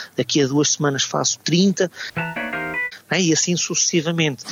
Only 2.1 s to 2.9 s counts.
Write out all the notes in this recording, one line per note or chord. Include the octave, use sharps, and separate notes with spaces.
E3 B4 A5 A#5
A3 A#3 D4 D#4 B4 C#5
E2 D#4 G4 A#4 C5 F5
B4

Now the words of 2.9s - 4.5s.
né, e assim sucessivamente.